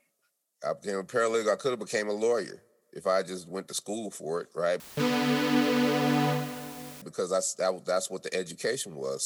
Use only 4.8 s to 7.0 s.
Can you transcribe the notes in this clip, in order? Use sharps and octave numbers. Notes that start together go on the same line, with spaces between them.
D3 B3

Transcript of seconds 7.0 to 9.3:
Because that's that, that's what the education was.